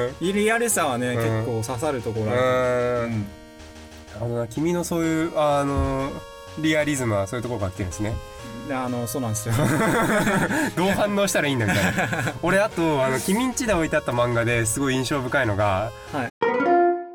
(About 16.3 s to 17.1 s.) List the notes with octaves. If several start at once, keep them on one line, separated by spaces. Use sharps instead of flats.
A#4
B3
B4
C#4
F4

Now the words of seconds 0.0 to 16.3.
リアルさはね、うん結構刺さるところある。うん。あのな、君のそういう、あの、リアリズムはそういうところから来てるんですね。あのそうなんですよ。どう反応したらいいんだみたいな。俺あとあの君んちで置いてあった漫画ですごい印象深いのがはい。